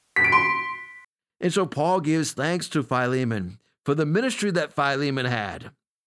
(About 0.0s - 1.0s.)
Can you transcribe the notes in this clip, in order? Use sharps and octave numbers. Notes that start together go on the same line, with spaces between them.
B6
D7
C6